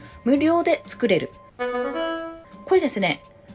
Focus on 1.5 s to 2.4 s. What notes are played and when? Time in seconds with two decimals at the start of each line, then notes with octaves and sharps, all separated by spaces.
1.59 B3
1.74 B3
1.84 C#4
1.94 E4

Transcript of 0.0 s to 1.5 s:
無料で作れる。